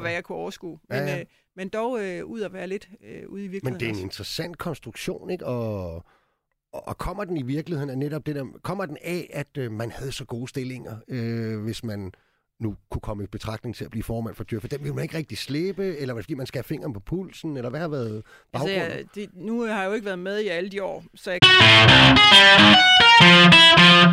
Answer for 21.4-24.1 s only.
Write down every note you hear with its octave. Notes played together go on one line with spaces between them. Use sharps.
F#4
A2
C2
G#4
G3
G#2
F#5
A#4
F3
E4
F3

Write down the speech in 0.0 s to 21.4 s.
hvad jeg kunne overskue. Men, Ja, ja. Øh, men dog øh, ud at være lidt øh, ude i virkeligheden. Men det er en også. interessant konstruktion, ikke? Og, og, og kommer den i virkeligheden af netop det der, kommer den af, at øh, man havde så gode stillinger, øh, hvis man nu kunne komme i betragtning til at blive formand for Djøf, for den vil man ikke rigtig slippe, eller fordi man skal have fingeren på pulsen, eller hvad har været Altså, baggrunden? jeg, det, nu har jeg jo ikke været med i alle de år, så jeg